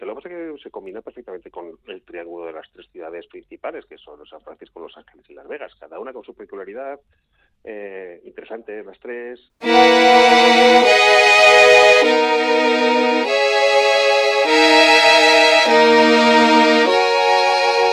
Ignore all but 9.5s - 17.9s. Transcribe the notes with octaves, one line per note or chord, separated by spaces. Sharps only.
A#3 E4 B4 F#5
G#4 B4 D#5 F#5
B3 D#4 A#4
G#4 C#5 E5 G#5
D#4 A#4 E5 G#5
A#3 D#4 A#4
F#4 A#4 C#5 G#5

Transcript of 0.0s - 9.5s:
Lo que pasa es que se combina perfectamente con el triángulo de las tres ciudades principales, que son San Francisco, Los Ángeles y Las Vegas, cada una con su peculiaridad. Eh, interesante las tres.